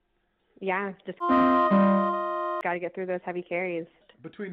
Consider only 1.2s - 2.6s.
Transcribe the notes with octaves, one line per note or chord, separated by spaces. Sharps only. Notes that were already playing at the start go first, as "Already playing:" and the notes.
Already playing: F4
C4 D#5
G3 F4
D#5